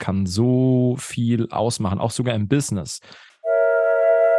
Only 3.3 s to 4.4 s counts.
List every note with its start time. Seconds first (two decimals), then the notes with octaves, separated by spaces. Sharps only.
3.44 A#4 C#5 E5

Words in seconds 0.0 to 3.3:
kann so viel ausmachen, auch sogar im Business.